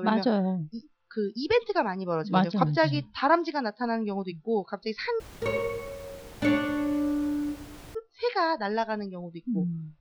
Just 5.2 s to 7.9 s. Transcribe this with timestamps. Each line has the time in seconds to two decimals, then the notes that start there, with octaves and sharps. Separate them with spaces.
5.42 A#4 C#5
6.42 D4 C#5